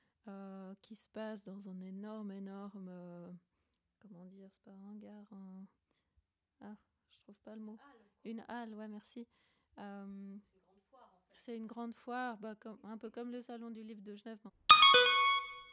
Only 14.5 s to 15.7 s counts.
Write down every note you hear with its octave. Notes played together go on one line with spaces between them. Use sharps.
D#6
C#6
B4
C#6